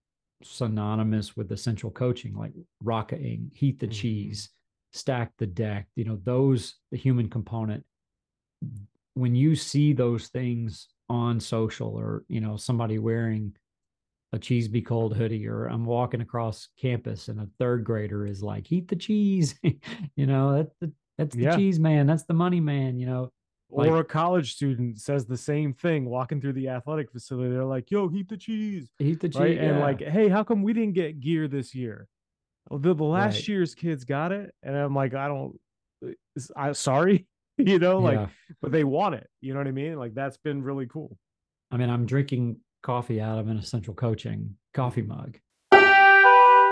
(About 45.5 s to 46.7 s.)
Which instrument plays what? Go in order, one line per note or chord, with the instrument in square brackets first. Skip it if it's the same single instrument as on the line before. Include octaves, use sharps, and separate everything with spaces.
[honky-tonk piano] G4 [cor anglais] G5
[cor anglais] B4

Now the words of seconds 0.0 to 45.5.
synonymous with essential coaching, like rocking, heat the mm-hmm. cheese, stack the deck. You know, those the human component. When you see those things on social, or you know, somebody wearing a cheese be cold hoodie or I'm walking across campus and a third grader is like, heat the cheese. you know, that's the, that's the yeah. cheese man. That's the money man, you know. Like, or a college student says the same thing walking through the athletic facility. They're like, yo, heat the cheese. Heat the cheese. Right? Yeah. And like, hey, how come we didn't get gear this year? The, the last right. year's kids got it. And I'm like, I don't, I sorry, you know, like, yeah. but they want it. You know what I mean? Like, that's been really cool. I mean, I'm drinking coffee out of an essential coaching coffee mug.